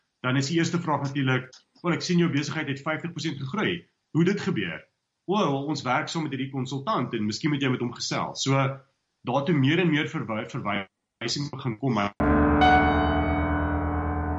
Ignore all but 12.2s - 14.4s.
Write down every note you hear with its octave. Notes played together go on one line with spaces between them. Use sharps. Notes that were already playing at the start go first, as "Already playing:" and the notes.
Already playing: E1 D2 D3
F#5